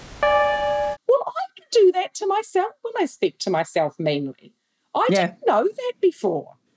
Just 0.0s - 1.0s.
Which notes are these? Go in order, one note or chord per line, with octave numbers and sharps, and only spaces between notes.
D5 G#5